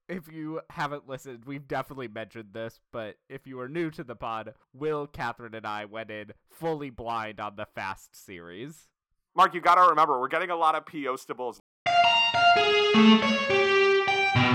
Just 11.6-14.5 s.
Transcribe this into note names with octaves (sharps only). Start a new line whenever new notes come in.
F5
A#5
F5
G#4
A3
C#5
G4
G5
B2